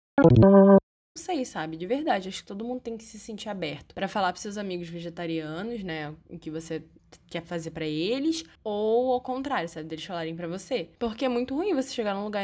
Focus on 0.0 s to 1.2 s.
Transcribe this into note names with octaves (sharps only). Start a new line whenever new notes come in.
C#4
E3
B2
A2
G3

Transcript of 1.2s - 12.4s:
sei, sabe? De verdade, acho que todo mundo tem que se sentir aberto para falar para seus amigos vegetarianos, né, o que você quer fazer para eles, ou ao contrário, sabe, deles falarem para você. Porque é muito ruim você chegar num lugar